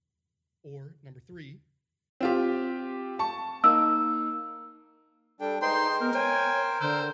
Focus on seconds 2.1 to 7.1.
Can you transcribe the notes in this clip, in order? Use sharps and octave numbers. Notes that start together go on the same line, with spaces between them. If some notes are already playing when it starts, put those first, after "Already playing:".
C4 F4 G4
A5 C#6
A#3 D#4 E6
G3 D4 A4 G5
G#3 D#4 B4 C5 G5 C6
B3 A#4
C5 C#5 G5 G#5
D3 C5 E6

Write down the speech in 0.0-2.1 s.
Or number 3,